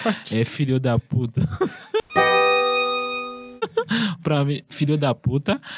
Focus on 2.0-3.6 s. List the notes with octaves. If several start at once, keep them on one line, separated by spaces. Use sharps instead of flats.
B3 G4 D#5 D#6